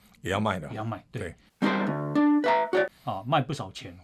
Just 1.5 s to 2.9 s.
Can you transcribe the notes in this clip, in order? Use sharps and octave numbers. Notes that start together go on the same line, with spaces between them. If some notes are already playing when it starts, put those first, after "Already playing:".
G3 C4 D#4 F4 A#4 C5
D2
D4
B4 E5 A#5
F#4 C#5 D5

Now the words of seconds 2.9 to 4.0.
啊，卖不少钱。